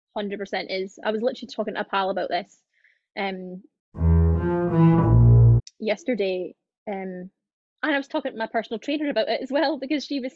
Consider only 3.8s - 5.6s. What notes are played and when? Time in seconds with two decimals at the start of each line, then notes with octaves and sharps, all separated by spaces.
3.96 E2
4.36 F3
4.71 E3
5.03 A#1